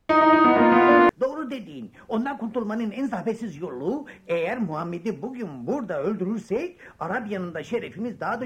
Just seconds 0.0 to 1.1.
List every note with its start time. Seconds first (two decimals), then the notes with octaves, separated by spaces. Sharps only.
0.09 D#4
0.21 D#4
0.33 D#4
0.44 B3
0.56 A#3 F4
0.72 B3
0.88 D4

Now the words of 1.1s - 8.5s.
Doğru dediğin. Ondan kurtulmanın en zahmetsiz yolu eğer Muhammed'i bugün burada öldürürsek Arap yanında şerefimiz daha da